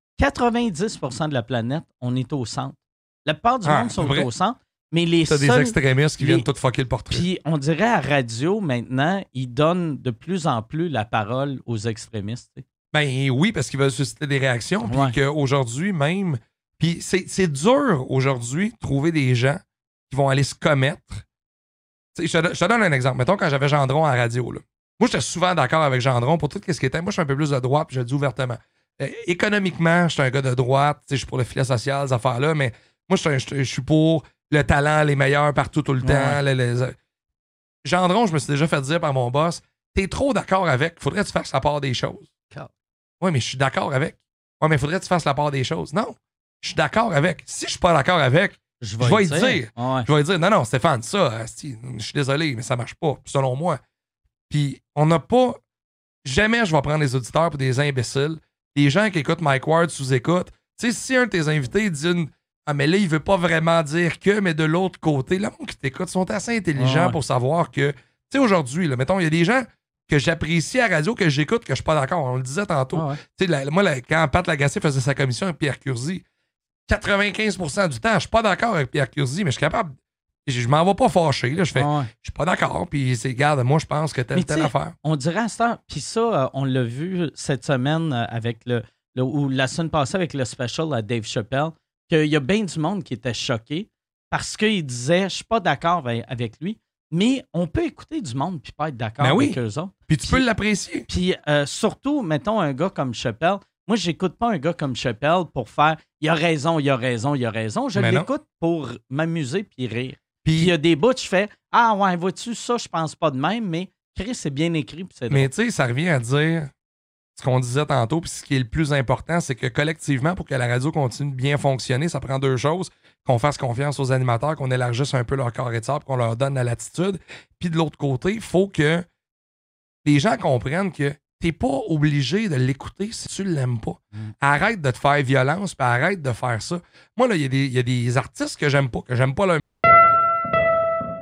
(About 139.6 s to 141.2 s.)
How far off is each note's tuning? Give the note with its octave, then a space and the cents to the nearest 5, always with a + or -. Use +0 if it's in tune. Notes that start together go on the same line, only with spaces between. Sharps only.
E5 +35
E5 +0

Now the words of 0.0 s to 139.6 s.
90% de la planète, on est au centre. La plupart du ah, monde sont au centre. Mais les T'as des extrémistes qui viennent tout fucker le portrait. Puis on dirait à radio, maintenant, ils donnent de plus en plus la parole aux extrémistes. Ben oui, parce qu'ils veulent susciter des réactions. Puis qu'aujourd'hui, même. Puis c'est dur aujourd'hui de trouver des gens qui vont aller se commettre. Je te, je te, donne un exemple. Mettons, quand j'avais Gendron à la radio, là. moi, j'étais souvent d'accord avec Gendron pour tout ce qui était. Moi, je suis un peu plus de droite, puis je le dis ouvertement. Euh, économiquement, je suis un gars de droite, je suis pour le filet social, ces affaires-là, mais moi, je suis pour le talent, les meilleurs partout tout le temps. Gendron, je me suis déjà fait dire par mon boss, t'es trop d'accord avec, faudrait que tu fasses la part des choses. Oui, mais je suis d'accord avec. Oui, mais faudrait que tu fasses la part des choses. Non, je suis d'accord avec. Si je suis pas d'accord avec, je vais, y dire. Je vais dire, non, non, Stéphane, ça, je suis désolé, mais ça marche pas, selon moi. Puis on n'a pas. Jamais je vais prendre les auditeurs pour des imbéciles. les gens qui écoutent Mike Ward sous-écoute. Tu sais, si un de tes invités dit une. Ah, mais là, il veut pas vraiment dire que, mais de l'autre côté, le monde qui t'écoute sont assez intelligents pour savoir que. Tu sais, aujourd'hui, mettons, il y a des gens que j'apprécie à la radio, que j'écoute, que je suis pas d'accord. On le disait tantôt. Tu sais, moi, quand Pat Lagacé faisait sa commission avec Pierre Curzi, 95% du temps, je suis pas d'accord avec Pierre Curzi, mais je suis capable je m'en vais pas fâcher. Là. Je fais, je suis pas d'accord. Puis c'est, garde, moi, je pense que telle, telle affaire. On dirait à puis ça, euh, on l'a vu cette semaine euh, avec le, ou la semaine passée avec le special à Dave Chappelle, qu'il y a bien du monde qui était choqué parce qu'il disait, je suis pas d'accord avec lui. Mais on peut écouter du monde puis pas être d'accord ben avec eux autres. Puis tu peux l'apprécier. Puis euh, surtout, mettons un gars comme Chappelle. Moi, j'écoute pas un gars comme Chappelle pour faire il a raison, il a raison, il a raison. Je l'écoute pour m'amuser puis rire. Puis il y a des bouts, je fais Ah ouais, vois-tu, ça, je pense pas de même, mais Chris, c'est bien écrit. mais tu sais, ça revient à dire ce qu'on disait tantôt, puis ce qui est le plus important, c'est que collectivement, pour que la radio continue de bien fonctionner, ça prend deux choses. Qu'on fasse confiance aux animateurs, qu'on élargisse un peu leur de sable, qu'on leur donne la latitude. Puis de l'autre côté, il faut que les gens comprennent que t'es pas obligé de l'écouter si tu l'aimes pas. Mm. Arrête de te faire violence, puis arrête de faire ça. Moi, là, il y, y, a des artistes que j'aime pas, que j'aime pas leur